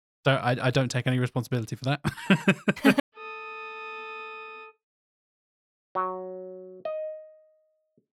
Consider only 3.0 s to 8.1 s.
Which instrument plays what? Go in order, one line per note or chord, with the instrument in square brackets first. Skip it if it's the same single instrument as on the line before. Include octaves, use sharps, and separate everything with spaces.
[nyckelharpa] A4 D#6
[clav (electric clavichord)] F#3
D#5